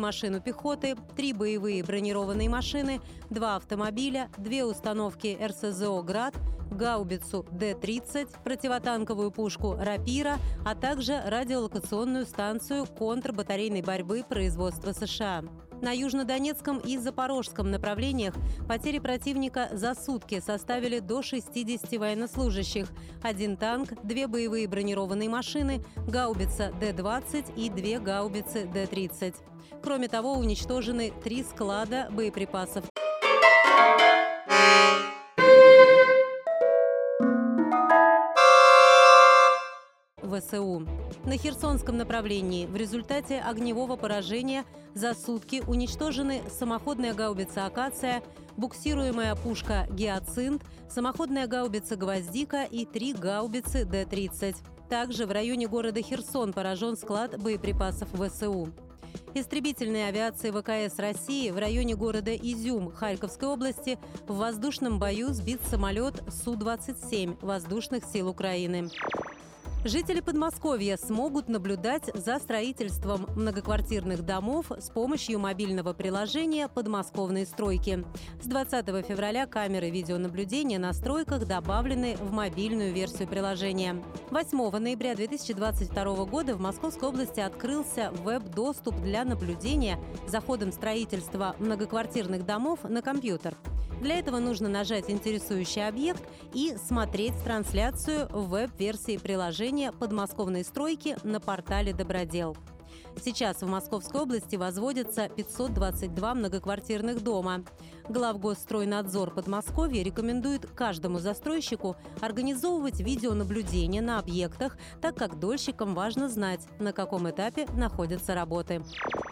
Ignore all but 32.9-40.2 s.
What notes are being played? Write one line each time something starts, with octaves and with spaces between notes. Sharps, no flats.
D#5
A3 C5 C#5 D6
E5 A#5 C6
C#4 D#4 F4 F#4
A3 A#3 D#4 G#5
E4 F4 F#5 G#5
G3 G#3 C#4
C5
E5
B4 C#5
A#3 C4
D#4 E4
F#5 D#6
E5 F#5 A5 B5 G#6
C5 C#5 F5 D6 E6